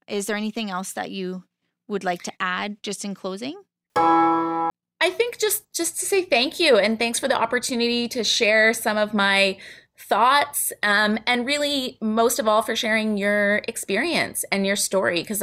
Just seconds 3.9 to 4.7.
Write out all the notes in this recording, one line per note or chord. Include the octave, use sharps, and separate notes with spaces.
E3 E4 C#6